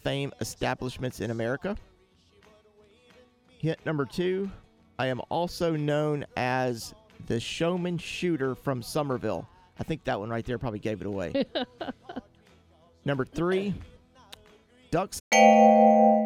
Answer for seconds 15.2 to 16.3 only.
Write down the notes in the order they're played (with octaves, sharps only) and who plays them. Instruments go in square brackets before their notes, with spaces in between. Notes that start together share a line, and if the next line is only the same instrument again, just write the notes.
[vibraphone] A3 B4 C5 D#5 F5 G5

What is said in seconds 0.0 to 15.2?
Fame establishments in America. Hint number two, I am also known as the showman shooter from Somerville. I think that one right there probably gave it away. number three, Ducks